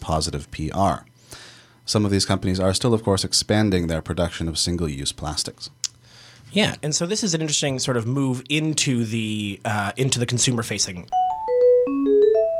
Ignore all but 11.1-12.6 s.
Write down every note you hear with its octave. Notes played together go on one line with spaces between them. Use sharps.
F#5
A5
B4
B4
C#4
G#4
A4
E5